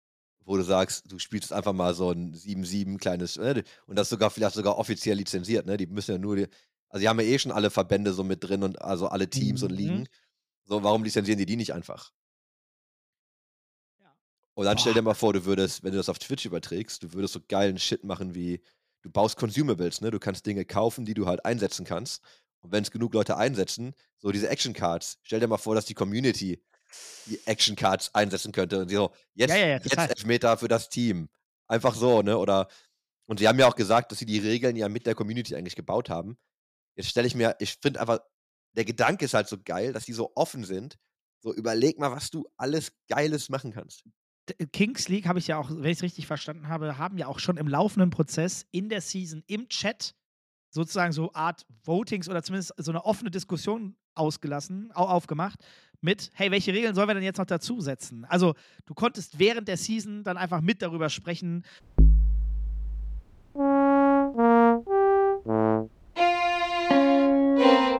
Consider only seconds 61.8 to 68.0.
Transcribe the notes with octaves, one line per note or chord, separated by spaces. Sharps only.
G#1
C#4
A#3
G4
A2
F4
C#4
A#3 C4 B4